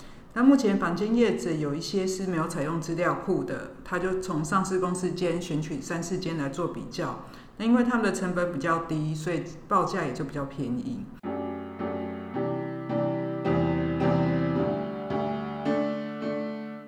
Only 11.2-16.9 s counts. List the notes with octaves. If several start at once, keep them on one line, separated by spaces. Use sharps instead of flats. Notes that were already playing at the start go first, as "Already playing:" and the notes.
F#2 F#3 A3 D4 G4
F#2 F#3 A3 D4 G4
C3 E3 G3 D4 G4
C3 E3 G3 D4 G4
E2 C3 E3 G3 C4
E2 C3 E3 G3 C4
D2 D3 G3
D2 D3 G3
D3 A3 D4
D3 A3 D4